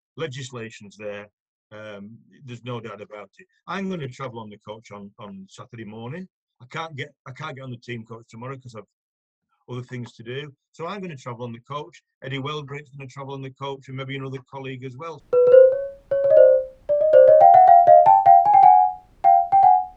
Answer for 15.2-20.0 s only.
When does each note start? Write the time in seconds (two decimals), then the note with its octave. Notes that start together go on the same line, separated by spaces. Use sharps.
15.33 B4
15.47 B4
15.52 C5
15.72 C#5
16.11 C#5
16.24 C#5
16.30 D#5
16.37 C5 D5
16.89 D5
17.01 D#5
17.13 C5 D5
17.28 C#5 D#5
17.41 F5 G5
17.54 E5 F#5
17.67 F5 G5
17.87 D#5 F5
18.06 G5 A5
18.26 F5 G5
18.45 G#5
18.54 G5
18.63 F#5 G#5
19.24 F5 G5
19.52 G5
19.63 F#5 G#5